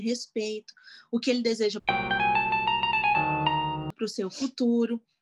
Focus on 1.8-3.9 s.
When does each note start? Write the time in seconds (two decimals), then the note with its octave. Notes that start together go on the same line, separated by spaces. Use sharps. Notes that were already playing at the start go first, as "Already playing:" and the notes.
1.89 C2 A#2 F#3 G5
2.11 G5
2.20 G#5
2.35 A5
2.52 A5
2.67 A#5
2.83 A#5
2.93 A5
3.04 G#5
3.14 D2 C3 D#3 F#3 A5
3.47 A#5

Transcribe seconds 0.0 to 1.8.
respeito, o que Ele deseja